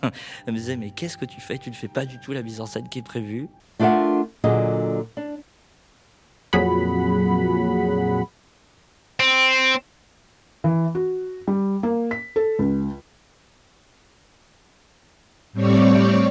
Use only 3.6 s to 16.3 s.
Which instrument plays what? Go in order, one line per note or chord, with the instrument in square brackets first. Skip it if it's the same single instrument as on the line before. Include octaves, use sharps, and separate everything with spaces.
[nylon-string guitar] A3 D4 F4 A#4 E5 F#5
A#2 D3 F#3 F4 G#4 D#5
D4
[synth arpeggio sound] F2 A#2 F#3 G#4 F#5 B5
[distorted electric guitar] C4
[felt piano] E3
F#4
G3
A#3
B6
A4
C#2
[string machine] A2 G3 C4 C#5 D5 C#6